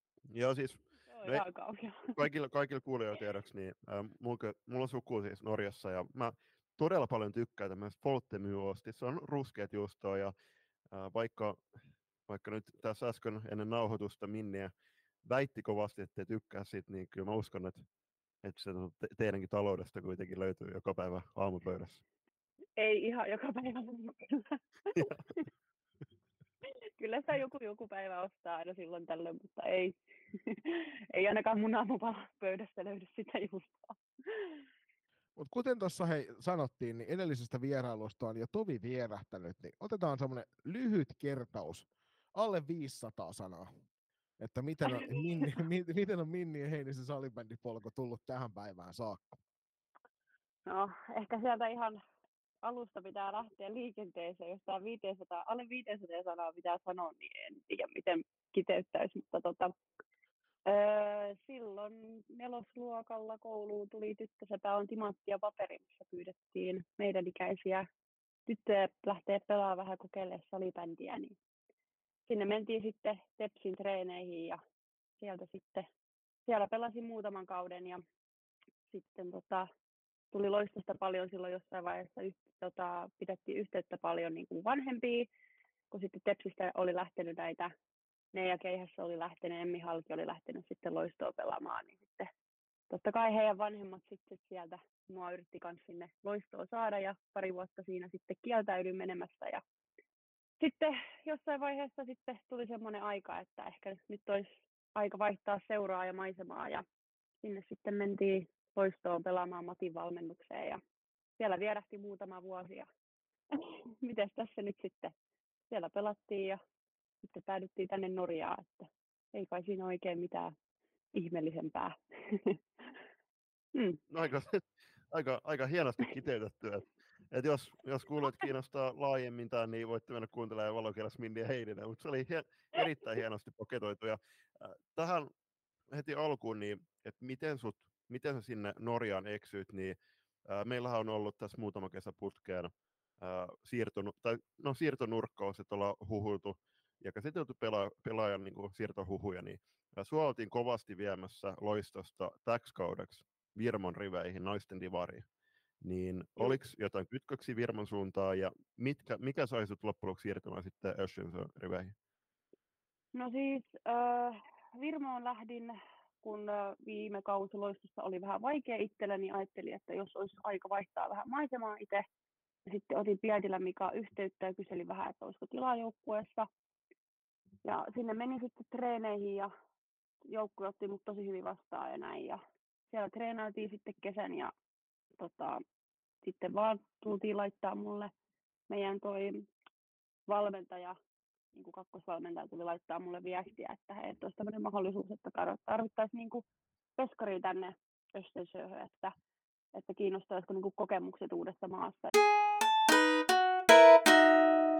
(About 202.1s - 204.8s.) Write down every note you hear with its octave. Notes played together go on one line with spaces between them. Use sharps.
G#4
A5
D#4 B4
F#4
E4 A#4 B4 E5
D#4 F#4 E5